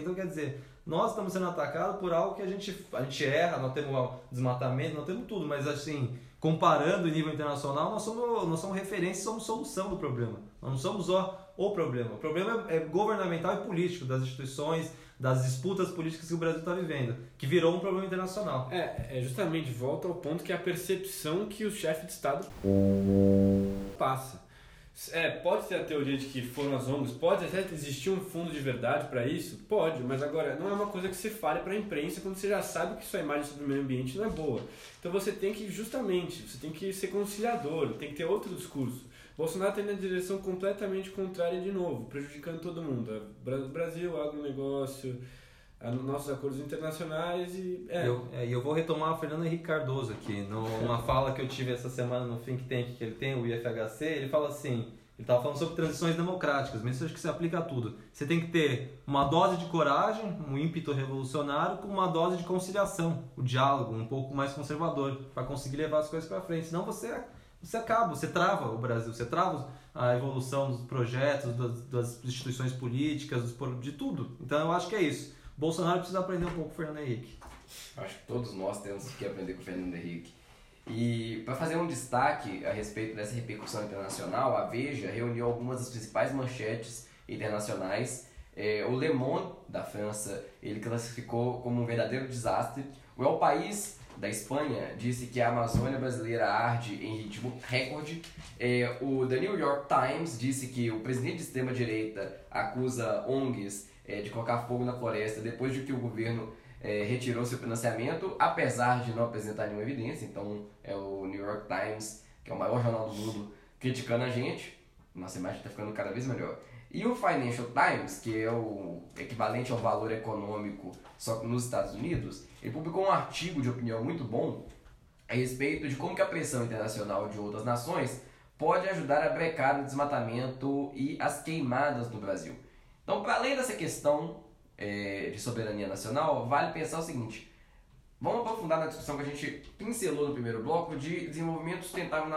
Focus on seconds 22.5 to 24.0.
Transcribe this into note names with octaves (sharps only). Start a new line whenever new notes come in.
G2
G2